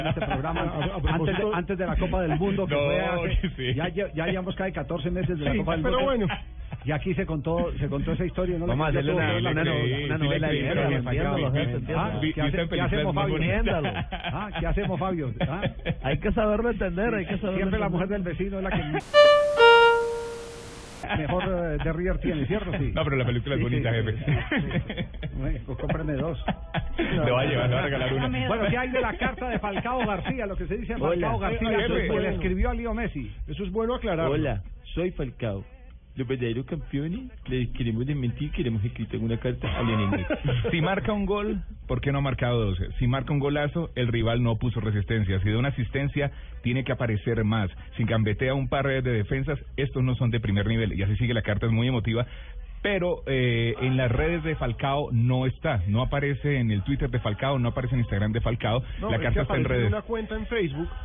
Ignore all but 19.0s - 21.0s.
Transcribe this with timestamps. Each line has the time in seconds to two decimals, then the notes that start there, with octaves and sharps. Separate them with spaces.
19.14 D5
19.58 A#4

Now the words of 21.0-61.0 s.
mejor eh, de River tiene, ¿cierto? Sí. no pero la película es bonita jefe pues cómprame dos. le va a llevar le va a regalar una Bueno, ¿qué hay de la carta de Falcao García? Lo que se dice. Falcao García, que le escribió a Leo Messi. Eso es bueno aclarar. Hola, soy Falcao. Los verdaderos campeones les queremos desmentir que le en una carta al enemigo. Si marca un gol, ¿por qué no ha marcado 12? Si marca un golazo, el rival no puso resistencia. Si da una asistencia, tiene que aparecer más. Si gambetea un par de defensas, estos no son de primer nivel. Y así sigue la carta, es muy emotiva. Pero eh, en las redes de Falcao no está. No aparece en el Twitter de Falcao, no aparece en Instagram de Falcao. No, la es que carta está en redes. una cuenta en Facebook